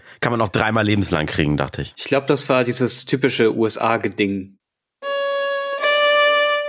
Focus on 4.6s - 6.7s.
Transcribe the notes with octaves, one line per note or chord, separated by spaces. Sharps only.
C#5
D5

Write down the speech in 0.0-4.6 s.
kann man auch dreimal lebenslang kriegen, dachte ich. Ich glaube, das war dieses typische USA-Geding.